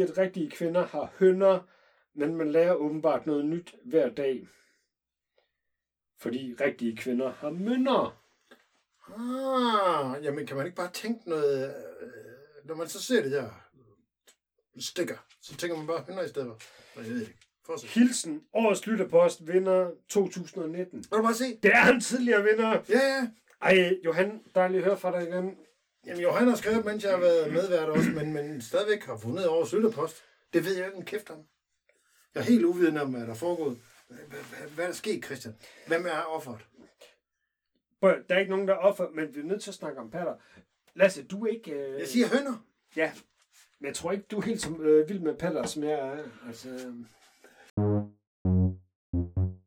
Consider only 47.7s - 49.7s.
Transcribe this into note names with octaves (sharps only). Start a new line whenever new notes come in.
G#2
F#2
F2
F#2